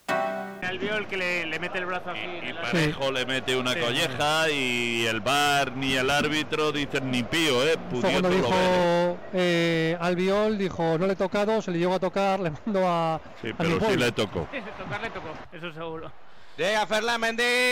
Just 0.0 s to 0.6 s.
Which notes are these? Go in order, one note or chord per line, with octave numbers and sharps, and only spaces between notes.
C3 G3 F#4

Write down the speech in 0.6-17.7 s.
El el que le, le mete el brazo así. en el- Parejo le mete una Sí. colleja y el bar ni el árbitro dicen ni pío, ¿eh? Cuando lo ver. dijo eh, Albiol, dijo no le he tocado, se le llegó a tocar, le mando a. Sí, a pero sí le tocó. Tocarle tocó, eso seguro. Llega Ferland Mendy,